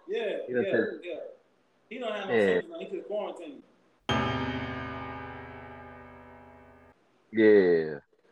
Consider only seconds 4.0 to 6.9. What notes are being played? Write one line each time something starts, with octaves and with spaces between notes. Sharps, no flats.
A1 E2 C3 G7